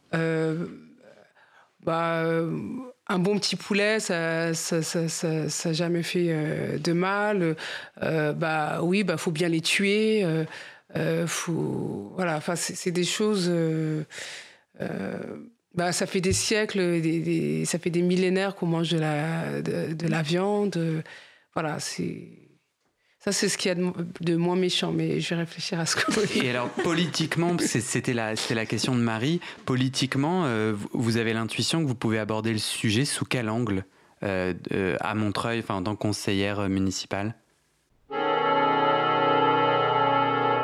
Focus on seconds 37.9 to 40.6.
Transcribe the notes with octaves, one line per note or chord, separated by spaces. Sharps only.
B2 D#3 C#4 G#4 A4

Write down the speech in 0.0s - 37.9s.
Euh, bah, un bon petit poulet, ça ça, ça, ça, jamais fait euh, de mal. Euh, bah oui, bah faut bien les tuer. faut voilà, enfin c'est des choses. Bah ça fait des siècles, ça fait des millénaires qu'on mange de la de, la viande. voilà, c'est Ça, c'est ce qu'il y a de, moins méchant, mais je vais réfléchir à ce que vous Et alors, politiquement, c'était la, la question de Marie. Politiquement, euh, vous avez l'intuition que vous pouvez aborder le sujet sous quel angle euh, à Montreuil, enfin, en tant que conseillère municipale?